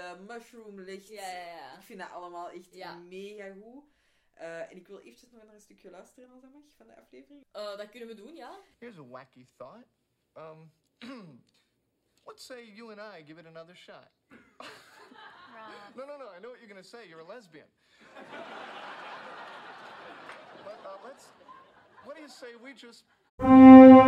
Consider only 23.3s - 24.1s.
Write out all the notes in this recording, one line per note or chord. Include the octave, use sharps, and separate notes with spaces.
C4